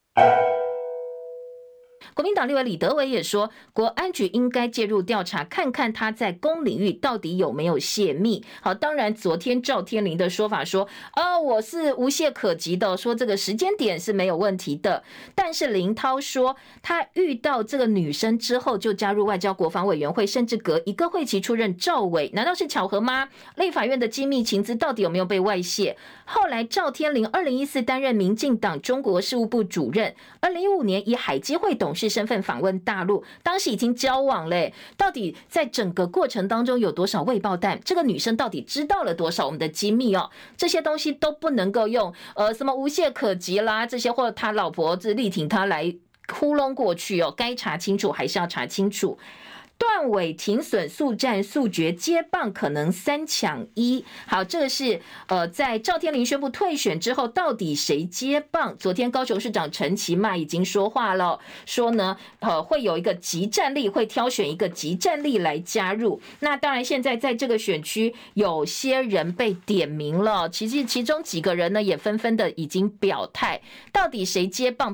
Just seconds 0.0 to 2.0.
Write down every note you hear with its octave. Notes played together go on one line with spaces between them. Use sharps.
A#4 B4 D5 E5 F#5 G5